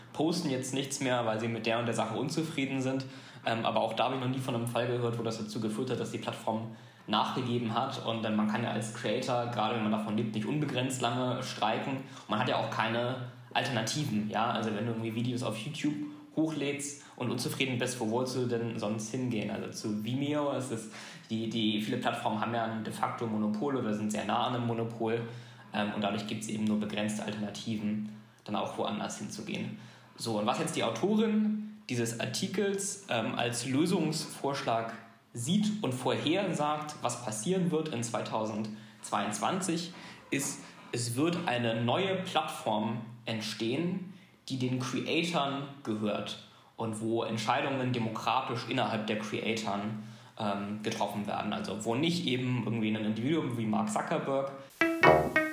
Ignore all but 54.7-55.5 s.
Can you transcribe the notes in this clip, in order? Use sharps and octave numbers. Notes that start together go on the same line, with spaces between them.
E4
D#2 C#3 E3 F#4
D#4